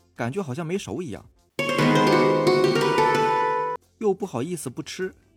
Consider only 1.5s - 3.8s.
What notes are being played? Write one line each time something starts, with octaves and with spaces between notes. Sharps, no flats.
C#5
C5
D#3 G#3 B3 B4
C5
G4
F#4
F#4
G4
A#4
B4
A4
B4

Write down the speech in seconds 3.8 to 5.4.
又不好意思不吃，